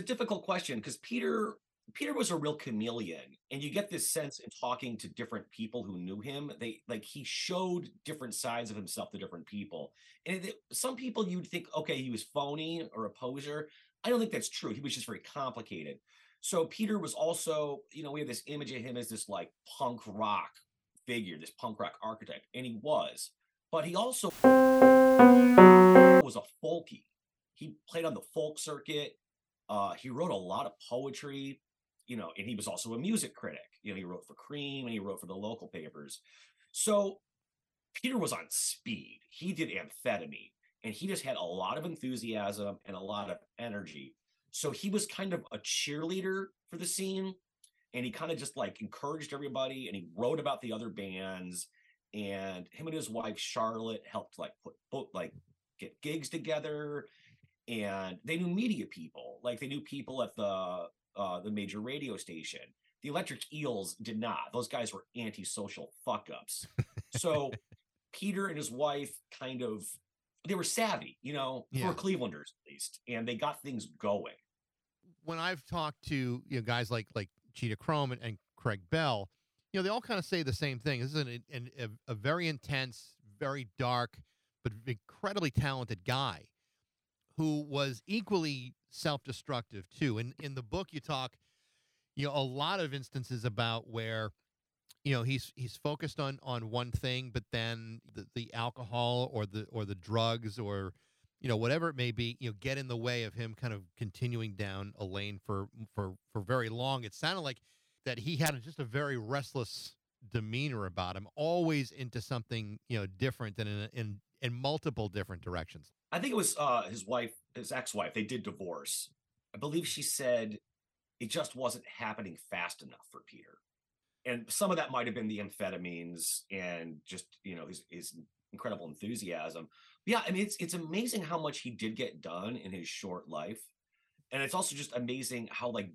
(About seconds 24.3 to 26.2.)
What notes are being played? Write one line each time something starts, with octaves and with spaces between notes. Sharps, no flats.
C4
C4
B3
F#3
C4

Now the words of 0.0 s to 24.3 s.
difficult question because Peter Peter was a real chameleon, and you get this sense in talking to different people who knew him. They like he showed different sides of himself to different people, and it, some people you'd think, okay, he was phony or a poser. I don't think that's true. He was just very complicated. So Peter was also, you know, we have this image of him as this like punk rock figure, this punk rock architect, and he was. But he also